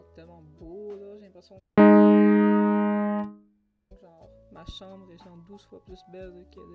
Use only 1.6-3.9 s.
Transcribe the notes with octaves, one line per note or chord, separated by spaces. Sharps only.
G#3 D#4